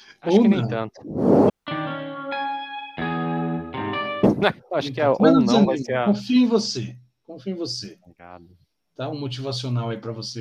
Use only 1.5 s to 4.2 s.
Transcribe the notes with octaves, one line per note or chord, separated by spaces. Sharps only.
D#3 D4
C#4
G#5
E2 G#4
G#2 C3
D5